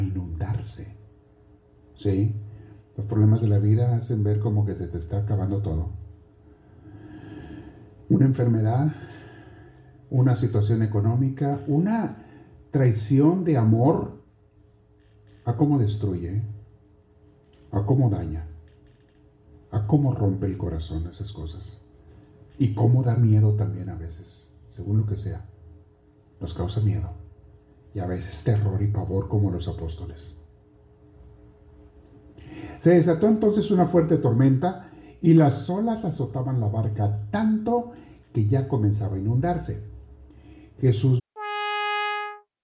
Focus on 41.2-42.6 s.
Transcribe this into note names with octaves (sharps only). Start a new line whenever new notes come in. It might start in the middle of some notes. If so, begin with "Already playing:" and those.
G#4